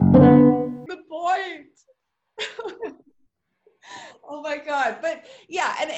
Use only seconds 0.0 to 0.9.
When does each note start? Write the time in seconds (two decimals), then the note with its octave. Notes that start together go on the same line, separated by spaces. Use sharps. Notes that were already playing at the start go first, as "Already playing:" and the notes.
Already playing: F#1
0.14 D3 C4
0.21 B3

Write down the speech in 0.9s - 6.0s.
the point. oh my god but yeah and